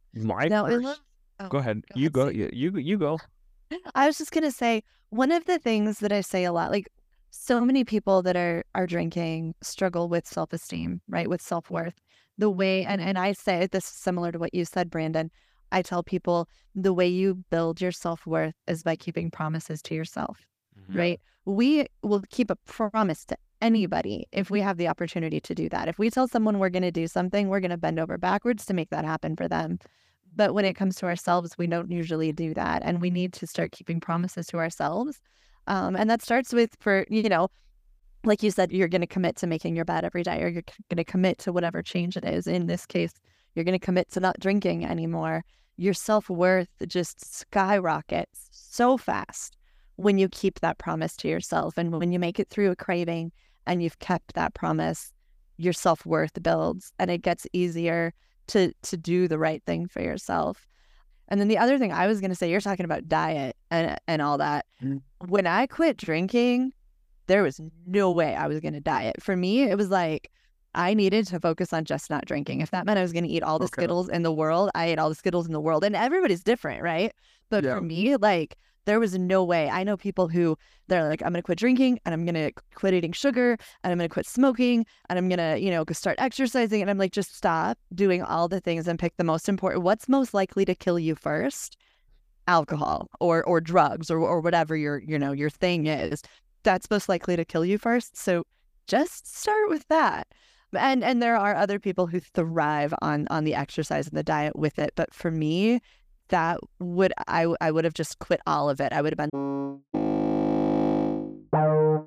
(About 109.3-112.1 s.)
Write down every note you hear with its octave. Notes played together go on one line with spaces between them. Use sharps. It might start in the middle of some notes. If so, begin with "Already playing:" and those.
C#3
G#1
D#3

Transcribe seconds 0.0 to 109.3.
My now, love... oh, go ahead. Go you go. You, you you go. I was just gonna say one of the things that I say a lot, like so many people that are are drinking struggle with self-esteem, right? With self-worth. The way and, and I say this is similar to what you said, Brandon. I tell people the way you build your self-worth is by keeping promises to yourself. Mm-hmm. Right? We will keep a promise to anybody if we have the opportunity to do that. If we tell someone we're going to do something, we're going to bend over backwards to make that happen for them. But when it comes to ourselves, we don't usually do that. And we need to start keeping promises to ourselves um, and that starts with for, you know, like you said, you're going to commit to making your bed every day, or you're going to commit to whatever change it is. In this case, you're going to commit to not drinking anymore. Your self worth just skyrockets so fast when you keep that promise to yourself and when you make it through a craving and you've kept that promise, your self worth builds and it gets easier to to do the right thing for yourself. And then the other thing I was going to say, you're talking about diet and and all that. Mm. When I quit drinking, there was no way I was going to diet. For me, it was like I needed to focus on just not drinking. If that meant I was going to eat all the okay. Skittles in the world, I ate all the Skittles in the world. And everybody's different, right? But yeah. for me, like there was no way. I know people who they're like, I'm going to quit drinking and I'm going to quit eating sugar and I'm going to quit smoking and I'm going to, you know, start exercising. And I'm like, just stop doing all the things and pick the most important. What's most likely to kill you first? Alcohol or or drugs or or whatever your you know your thing is. That's most likely to kill you first. So just start with that and and there are other people who thrive on on the exercise and the diet with it but for me that would i i would have just quit all of it i would have been